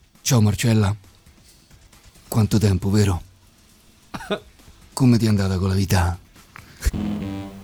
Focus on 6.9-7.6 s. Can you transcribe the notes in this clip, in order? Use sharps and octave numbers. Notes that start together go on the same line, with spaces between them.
E2 G#2
G2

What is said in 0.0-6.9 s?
ciao Marcella. Quanto tempo, vero? Come ti è andata con la vita?